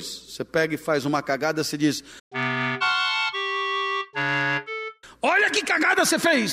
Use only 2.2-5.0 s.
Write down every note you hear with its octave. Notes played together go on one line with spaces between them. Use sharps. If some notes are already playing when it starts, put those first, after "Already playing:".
C3 B3
F#5 A5 C6 C#6 F6 F#6
G4 C#6
C#3 D4 C#5
A4